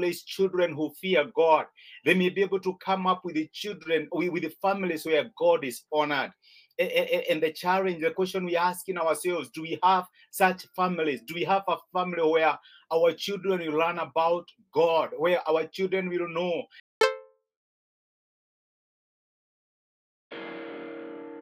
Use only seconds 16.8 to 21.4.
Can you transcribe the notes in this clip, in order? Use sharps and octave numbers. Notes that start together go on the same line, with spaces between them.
A4 C5
D4 E4 G#4 A#4 C#5